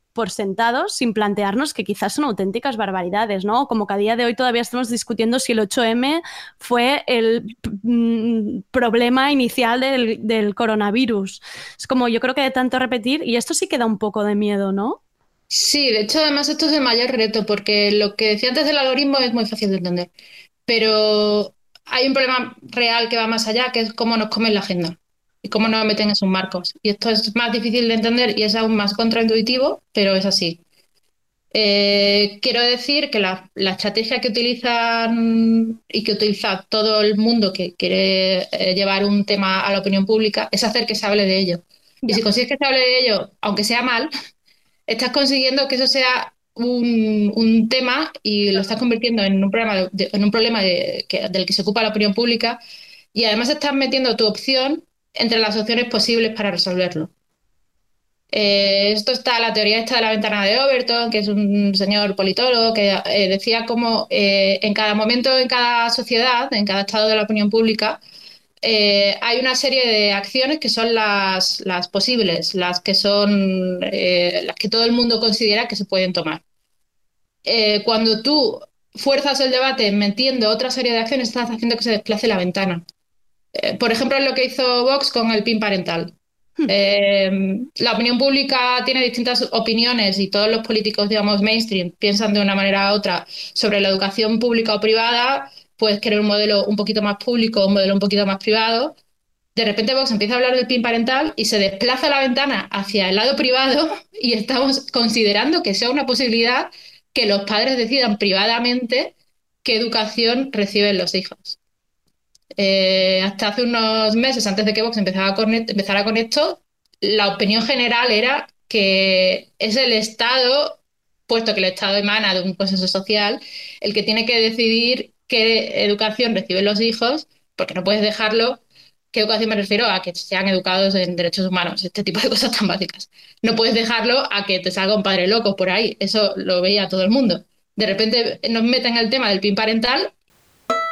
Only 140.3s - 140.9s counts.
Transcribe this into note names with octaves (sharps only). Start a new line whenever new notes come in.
E5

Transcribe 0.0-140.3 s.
por sentados sin plantearnos que quizás son auténticas barbaridades, ¿no? Como que a día de hoy todavía estamos discutiendo si el 8M fue el mm, problema inicial del, coronavirus. Es como yo creo que de tanto repetir, y esto sí que da un poco de miedo, ¿no? Sí, de hecho, además, esto es el mayor reto, porque lo que decía antes del algoritmo es muy fácil de entender. Pero hay un problema real que va más allá, que es cómo nos comen la agenda y cómo nos meten en sus marcos. Y esto es más difícil de entender y es aún más contraintuitivo, pero es así. Eh, quiero decir que la, la estrategia que utilizan y que utiliza todo el mundo que quiere eh, llevar un tema a la opinión pública es hacer que se hable de ello. Y si consigues que se hable de ello, aunque sea mal, estás consiguiendo que eso sea un, un tema y lo estás convirtiendo en un problema, de- en un problema de- que- del que se ocupa la opinión pública y además estás metiendo tu opción entre las opciones posibles para resolverlo. Eh, esto está la teoría esta de la ventana de Overton, que es un señor politólogo que eh, decía cómo eh, en cada momento, en cada sociedad, en cada estado de la opinión pública, hay una serie de acciones que son las, las posibles, las que son las que todo el mundo considera que se pueden tomar. Cuando tú fuerzas el debate metiendo otra serie de acciones, estás haciendo que se desplace la ventana. Eh, por ejemplo, es lo que hizo Vox con el PIN parental. Eh, la opinión pública tiene distintas opiniones y todos los políticos, digamos, mainstream, piensan de una manera u otra sobre la educación pública o privada, puedes querer un modelo un poquito más público, un modelo un poquito más privado. De repente Vox empieza a hablar del PIN parental y se desplaza la ventana hacia el lado privado y estamos considerando que sea una posibilidad que los padres decidan privadamente qué educación reciben los hijos. Eh, hasta hace unos meses, antes de que Vox empezara con, e- empezara con esto, la opinión general era que es el Estado, puesto que el Estado emana de un consenso social, el que tiene que decidir qué educación reciben los hijos, porque no puedes dejarlo. ¿Qué educación me refiero? A que sean educados en derechos humanos, este tipo de cosas tan básicas. No puedes dejarlo a que te salga un padre loco por ahí. Eso lo veía todo el mundo. De repente nos meten el tema del PIN parental